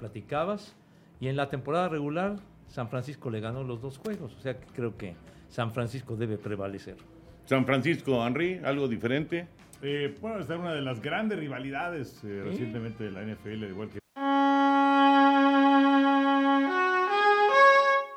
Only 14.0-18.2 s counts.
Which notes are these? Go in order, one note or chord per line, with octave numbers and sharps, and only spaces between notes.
C#4
F#4
G#4
C#5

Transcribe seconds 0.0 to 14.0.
platicabas y en la temporada regular San Francisco le ganó los dos juegos, o sea que creo que San Francisco debe prevalecer. San Francisco, Henry, algo diferente. Eh, bueno, esta es una de las grandes rivalidades eh, recientemente de la NFL, al igual que